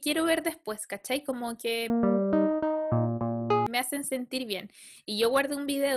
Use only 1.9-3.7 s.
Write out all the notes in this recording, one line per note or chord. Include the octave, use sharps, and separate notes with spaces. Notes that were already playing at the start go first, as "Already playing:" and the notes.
Already playing: A#3
G3
D#4
D#4
A#2
A#2
G#4